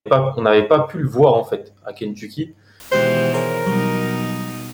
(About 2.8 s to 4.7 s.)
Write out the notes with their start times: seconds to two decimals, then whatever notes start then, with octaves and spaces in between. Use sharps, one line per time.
2.92 B2 D#3 E3 G#3 G4 C5 F#6
3.34 G#4 A#4 C5 C#5
3.66 B2 F#3 G3 D#4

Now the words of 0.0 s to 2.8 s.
on n'avait pas pu le voir en fait à Kentucky.